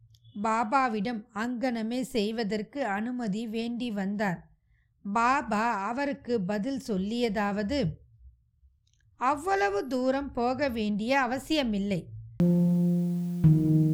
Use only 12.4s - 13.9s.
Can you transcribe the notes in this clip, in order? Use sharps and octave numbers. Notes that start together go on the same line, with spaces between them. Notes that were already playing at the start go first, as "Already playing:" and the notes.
Already playing: F3
D#3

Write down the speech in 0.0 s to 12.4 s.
பாபாவிடம் அங்கனமே செய்வதற்கு அனுமதி வேண்டி வந்தார். பாபா அவருக்கு பதில் சொல்லியதாவது அவ்வளவு தூரம் போக வேண்டிய அவசியமில்லை.